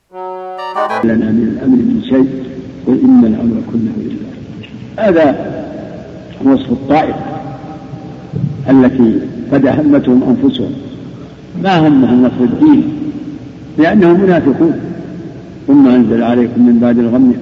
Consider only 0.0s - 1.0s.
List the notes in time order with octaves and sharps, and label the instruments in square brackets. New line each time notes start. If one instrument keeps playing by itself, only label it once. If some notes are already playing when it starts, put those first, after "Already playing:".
[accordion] F#3
[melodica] D5 A#5
[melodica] G#3 G4 D5 [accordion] D#4 F#4
[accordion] A2 C4 B4 [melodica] A3 G5 G#5